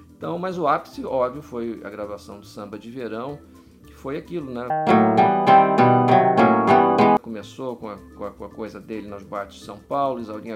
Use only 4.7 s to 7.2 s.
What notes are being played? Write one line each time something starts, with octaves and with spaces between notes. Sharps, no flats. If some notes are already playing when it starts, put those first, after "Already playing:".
Already playing: D#3
A2 F#3 A#3
E3 G3 B3
D#3 G3 C4 E4
B2 G3 B3
C3 D#3 F#3
A2 F#3 A#3 C#4
G2 E3 G3 B3
E3 G#3 B3